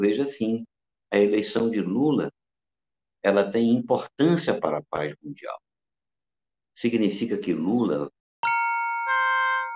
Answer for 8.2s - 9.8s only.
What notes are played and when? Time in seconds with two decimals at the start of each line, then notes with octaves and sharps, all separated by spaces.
8.43 A#5 F6 C#7
9.08 C5